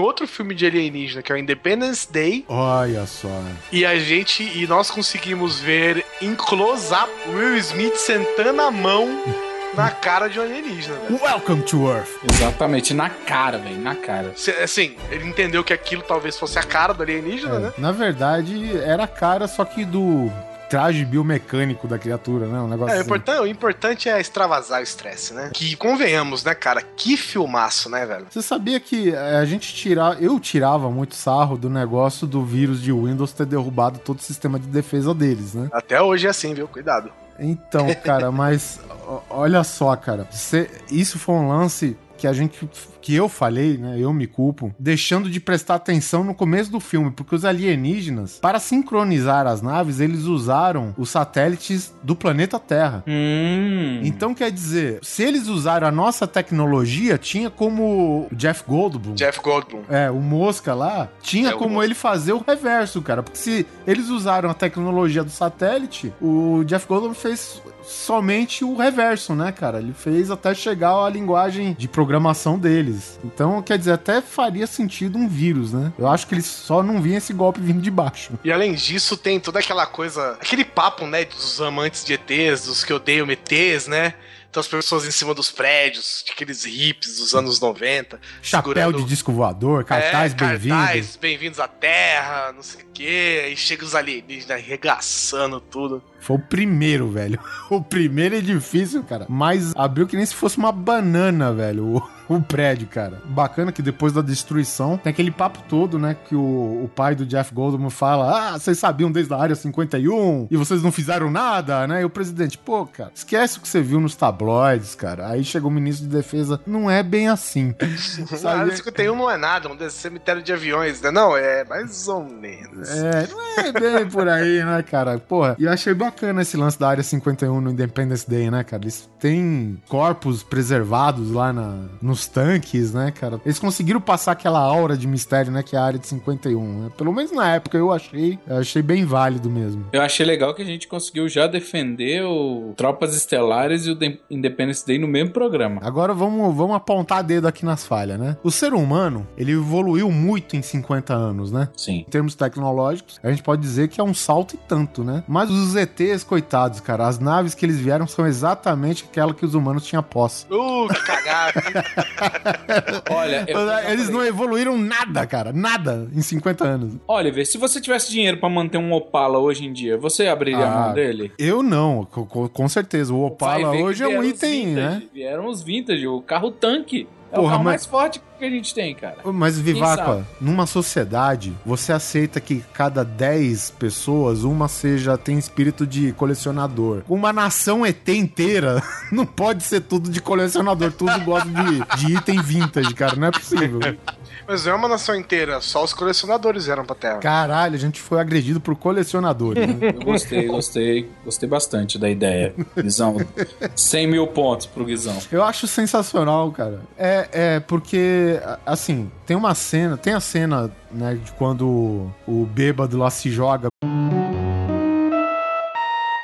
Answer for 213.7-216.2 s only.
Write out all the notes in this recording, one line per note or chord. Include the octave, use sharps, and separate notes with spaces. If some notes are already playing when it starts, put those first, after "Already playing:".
D3
F#3
F#2
D#4
E5
A#5